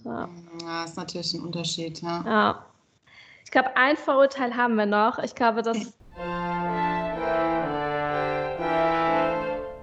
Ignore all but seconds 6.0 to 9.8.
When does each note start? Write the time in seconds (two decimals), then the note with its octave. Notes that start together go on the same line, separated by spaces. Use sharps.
6.18 F3 F4 C5 F5 A5
6.66 D4 A4 E5 A5
7.14 E3 A#3 E4 A4 C5 G5
7.62 D3 D4 A4 D5
8.09 G4 C5 G5
8.57 E3 D4 F4 A#4 E5 G5
9.05 A3 D4 A4 C5 F5